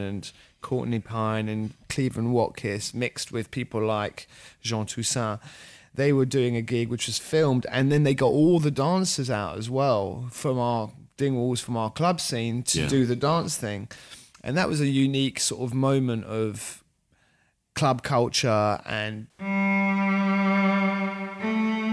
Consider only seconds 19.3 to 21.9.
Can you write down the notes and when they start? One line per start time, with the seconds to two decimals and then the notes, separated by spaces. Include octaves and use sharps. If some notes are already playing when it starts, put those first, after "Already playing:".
19.42 G3
21.40 A3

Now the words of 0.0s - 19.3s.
and courtney pine and cleveland watkis mixed with people like jean toussaint they were doing a gig which was filmed and then they got all the dancers out as well from our dingwalls from our club scene to Yeah. do the dance thing and that was a unique sort of moment of club culture and